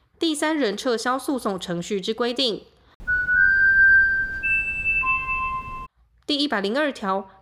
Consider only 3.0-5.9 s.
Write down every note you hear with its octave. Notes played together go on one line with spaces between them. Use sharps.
F#6
G6
E7
C6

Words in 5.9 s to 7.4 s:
第一百零二条。